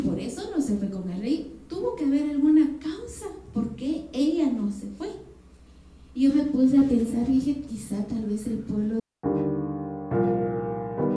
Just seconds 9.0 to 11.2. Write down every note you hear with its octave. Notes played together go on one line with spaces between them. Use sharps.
D#2 D3 G3
C2 A#2 F3
D#3 G3 B3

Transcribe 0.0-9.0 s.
por eso no se fue con el rey. Tuvo que haber alguna causa por qué ella no se fue. Y yo me puse a pensar, dije, quizá tal vez el pueblo